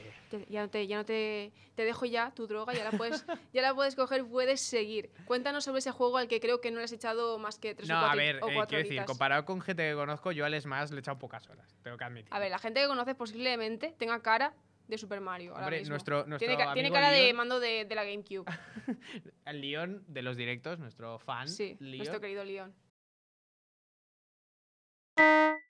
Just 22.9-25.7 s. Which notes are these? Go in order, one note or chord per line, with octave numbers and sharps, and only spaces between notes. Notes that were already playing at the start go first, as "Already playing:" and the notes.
D#4 B6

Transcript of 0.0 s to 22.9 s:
ya no, te, ya no te, te dejo ya tu droga, ya la puedes, ya la puedes coger, puedes seguir. Cuéntanos sobre ese juego al que creo que no le has echado más que tres no, o a cuatro, ver, o eh, quiero decir, comparado con gente que conozco, yo al Smash le he echado pocas horas, tengo que admitir. A ver, la gente que conoces posiblemente tenga cara de Super Mario. Ahora Hombre, mismo. nuestro- nuestro tiene, cara de mando de, de la GameCube. El Leon de los directos, nuestro fan, Sí, Leon, nuestro querido Leon.